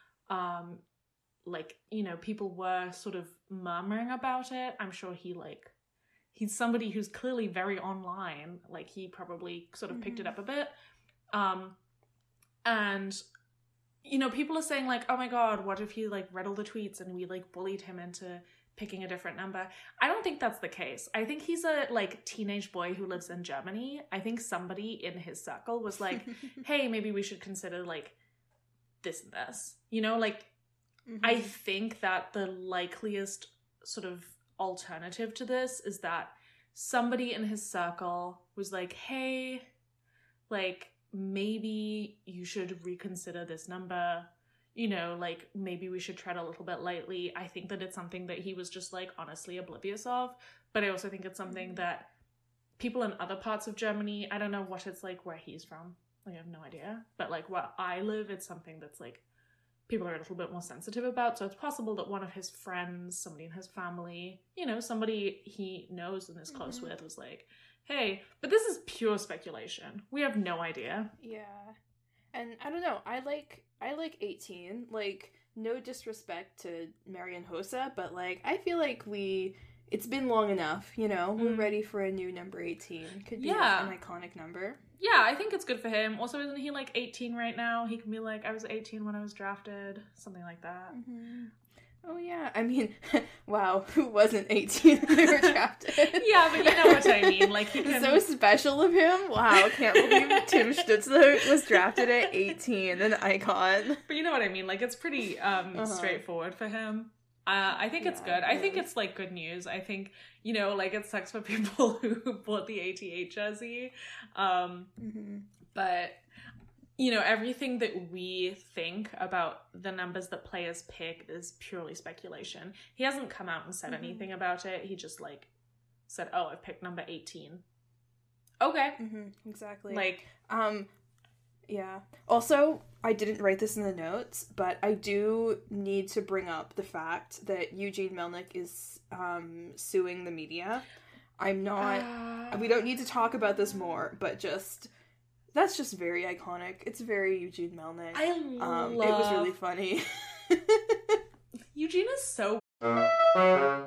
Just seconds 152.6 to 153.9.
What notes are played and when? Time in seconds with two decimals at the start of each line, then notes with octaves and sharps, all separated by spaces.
152.83 A#2
152.96 E5
153.20 E5
153.36 F#3
153.55 C#3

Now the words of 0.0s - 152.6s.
Um, like, you know, people were sort of murmuring about it. I'm sure he like he's somebody who's clearly very online. Like he probably sort of picked it Mhm. up a bit. Um and you know, people are saying like, "Oh my god, what if he like read all the tweets and we like bullied him into picking a different number?" I don't think that's the case. I think he's a like teenage boy who lives in Germany. I think somebody in his circle was like, "Hey, maybe we should consider like this and this." You know, like Mhm. I think that the likeliest sort of alternative to this is that somebody in his circle was like, hey, like maybe you should reconsider this number. You know, like maybe we should tread a little bit lightly. I think that it's something that he was just like honestly oblivious of. But I also think it's something that people in other parts of Germany, I don't know what it's like where he's from. Like, I have no idea. But like where I live, it's something that's like people are a little bit more sensitive about. So it's possible that one of his friends, somebody in his family, you know, somebody he knows and is close Mhm. with was like, hey, but this is pure speculation. We have no idea. Yeah. And I don't know, I like I like 18. Like no disrespect to Marian Hossa, but like I feel like we it's been long enough, you know. We're Mm. ready for a new number 18. Could be Yeah. an iconic number. Yeah, I think it's good for him. Also, isn't he like 18 right now? He can be like, I was 18 when I was drafted, something like that. Mm-hmm. Oh yeah. I mean, wow, who wasn't 18 when they were drafted? Yeah, but you know what I mean. Like he can. so special of him. Wow, can't believe Tim Stutzler was drafted at 18, an icon. But you know what I mean. Like it's pretty um, Uh-huh. straightforward for him. Uh, I think it's Yeah, good. I it think it's like good news. I think you know, like it sucks for people who bought the 88 jersey, um, Mm-hmm. but you know, everything that we think about the numbers that players pick is purely speculation. He hasn't come out and said Mhm. anything about it. He just like said, "Oh, I've picked number 18." Okay. hmm exactly. Like Um, yeah. Also, I didn't write this in the notes, but I do need to bring up the fact that Eugene Melnyk is um, suing the media. I'm not. uh, we don't need to talk about this more, but just that's just very iconic. It's very Eugene Melnyk. I um, love it was really funny. Eugene is so